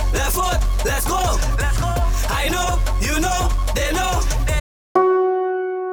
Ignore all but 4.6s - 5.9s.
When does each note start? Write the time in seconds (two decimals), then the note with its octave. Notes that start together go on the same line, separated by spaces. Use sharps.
4.95 F#4